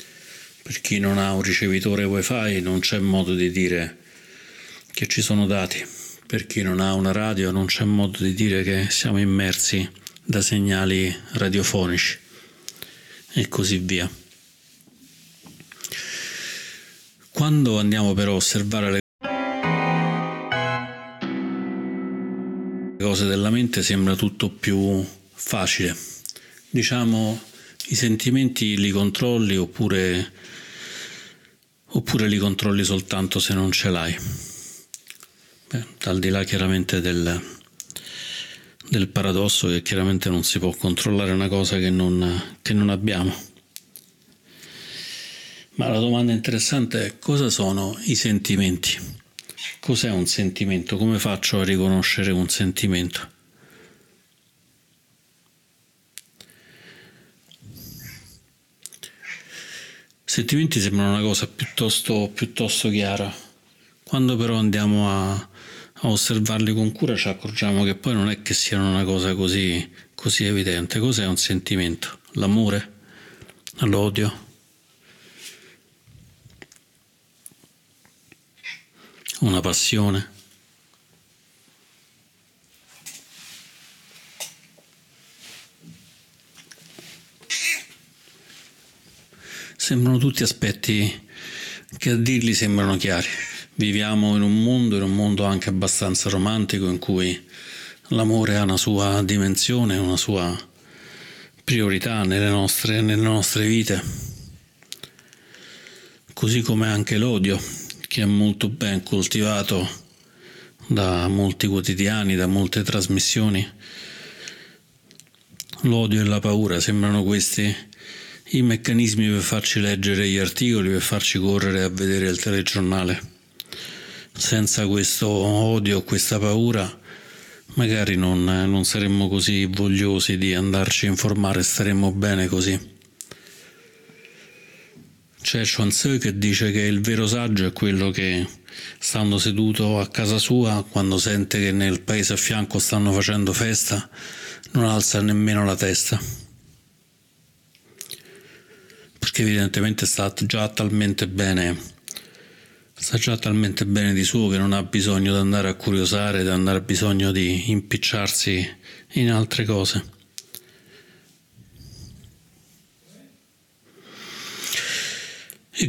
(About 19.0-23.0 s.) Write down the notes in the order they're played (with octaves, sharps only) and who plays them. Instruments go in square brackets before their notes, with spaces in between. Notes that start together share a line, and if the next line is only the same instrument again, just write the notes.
[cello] C4 G4 [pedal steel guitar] C#4 E4 [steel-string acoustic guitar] D5
[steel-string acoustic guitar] E3 A#3 [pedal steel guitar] D#4 F#4 B4 [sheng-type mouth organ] G#4 F#5 C6
[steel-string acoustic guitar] B2 [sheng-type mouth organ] E5 G#5 E6 [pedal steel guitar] F#5 C6
[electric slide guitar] F#3 G3 B3 C4 E4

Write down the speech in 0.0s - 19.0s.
Per chi non ha un ricevitore wifi non c'è modo di dire che ci sono dati, per chi non ha una radio non c'è modo di dire che siamo immersi da segnali radiofonici e così via. Quando andiamo però a osservare le